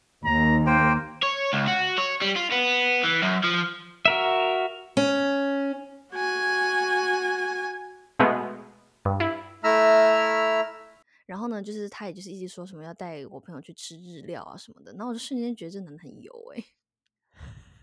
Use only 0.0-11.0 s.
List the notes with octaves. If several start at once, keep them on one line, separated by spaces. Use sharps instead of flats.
D#2 A#5
A#3 C5 G5
C#5
C#2
F#4
C#5
G3
F4
B3
E3
F#2
F3
F#4 A#4 E5
C#4
F#4 G#5
B2 G#3 A3 B3
G2
E4
A3 E4 E5 A#5 E6 F6